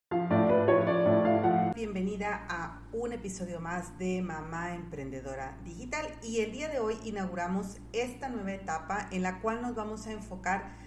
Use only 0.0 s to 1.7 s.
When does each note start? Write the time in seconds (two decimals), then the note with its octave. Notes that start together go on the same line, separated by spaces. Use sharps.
0.11 F3 F5
0.30 A2 D5
0.49 A2 B4
0.67 F3 C#5
0.87 F3 D5
1.06 A2 D5
1.24 A2 F5
1.43 F3 F#5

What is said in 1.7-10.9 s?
Bienvenida a un episodio más de Mamá Emprendedora Digital y el día de hoy inauguramos esta nueva etapa en la cual nos vamos a enfocar